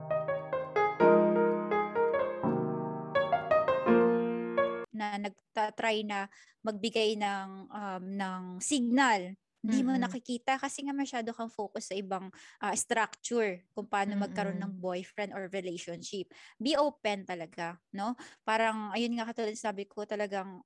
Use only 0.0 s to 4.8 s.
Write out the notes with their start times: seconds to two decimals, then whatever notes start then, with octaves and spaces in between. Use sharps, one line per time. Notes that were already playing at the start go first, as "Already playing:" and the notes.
Already playing: C3 D#3 D#4
0.11 D#5
0.28 C#5
0.53 C5
0.76 G#4
1.00 F3 G#3 D#4 A#4
1.36 A#4
1.71 G#4
1.95 A#4
2.14 C#5
2.19 C5
2.43 C3 D#3 F#3 A#3
3.15 C#5
3.32 F5
3.51 D#5
3.68 C5
3.86 F3 A#3 F4
4.58 C#5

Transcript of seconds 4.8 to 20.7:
na nagtatry na magbigay ng um, ng signal, hindi mo Mm-mm. nakikita kasi nga masyado kang focus sa ibang ah, structure kung paano magkaroon ng boyfriend or relationship. Be open talaga, no? Parang ayun nga katulad sabi ko talagang